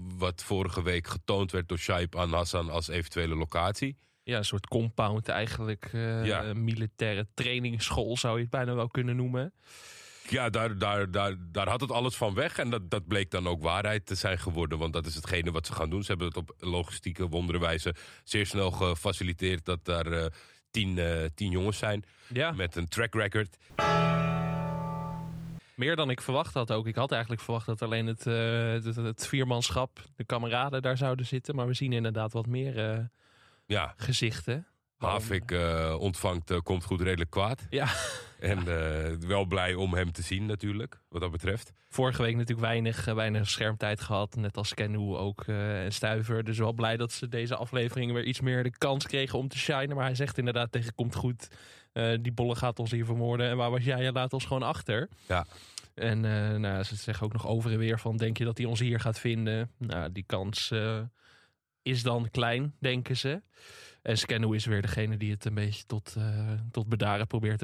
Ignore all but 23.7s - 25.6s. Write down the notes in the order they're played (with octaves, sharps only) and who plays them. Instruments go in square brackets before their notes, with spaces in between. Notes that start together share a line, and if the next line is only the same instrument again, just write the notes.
[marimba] E2 B2 E3 [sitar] F#3 G#3 A3 [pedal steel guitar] D5 E5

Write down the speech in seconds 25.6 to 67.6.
meer dan ik verwacht had ook. Ik had eigenlijk verwacht dat alleen het, eh, het, het viermanschap, de kameraden daar zouden zitten. Maar we zien inderdaad wat meer eh, Ja, gezichten. Havik eh, ontvangt, eh, komt goed redelijk kwaad. Ja, En eh, wel blij om hem te zien natuurlijk, wat dat betreft. vorige week natuurlijk weinig, weinig schermtijd gehad. Net als Canoe ook en Stuiver. Dus wel blij dat ze deze aflevering weer iets meer de kans kregen om te shinen. Maar hij zegt inderdaad tegen Komt Goed, die bolle gaat ons hier vermoorden. En waar was jij? Je laat ons gewoon achter. Ja, En nou, ze zeggen ook nog over en weer van, denk je dat hij ons hier gaat vinden? Nou, die kans is dan klein, denken ze. En Scanu is weer degene die het een beetje tot, eh, tot bedaren probeert te